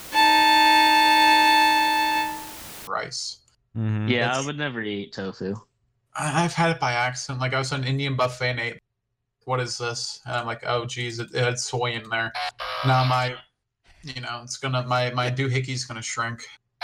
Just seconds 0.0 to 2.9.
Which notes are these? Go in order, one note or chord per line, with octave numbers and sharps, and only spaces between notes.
D#4 A5